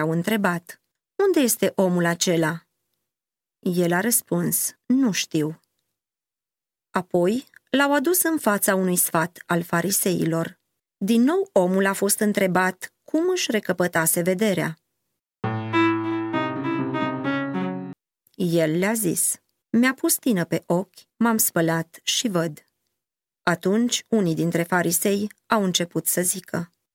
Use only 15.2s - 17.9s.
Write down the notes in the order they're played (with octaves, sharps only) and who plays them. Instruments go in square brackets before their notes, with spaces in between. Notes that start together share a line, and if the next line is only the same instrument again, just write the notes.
[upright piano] A2
[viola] E4
E4
[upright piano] C3 [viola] D#4
[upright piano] C#3
[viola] E4
[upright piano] C3
[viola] D#4
[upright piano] C3
[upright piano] C#3 [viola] C#4
[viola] F#3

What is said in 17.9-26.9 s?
El le-a zis, mi-a pus tină pe ochi, m-am spălat și văd. Atunci, unii dintre farisei au început să zică,